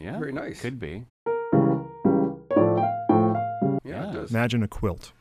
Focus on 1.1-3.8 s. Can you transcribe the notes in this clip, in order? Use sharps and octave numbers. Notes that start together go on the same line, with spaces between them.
A#4
C#2 C#3 E3 G3
C#2 C#3 E3 G3
C#5
A2 F3 A3 D5
G5
F5
A2 F3 A3 G5
F5
C#3 G3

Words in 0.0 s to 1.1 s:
yeah, very nice. Could be.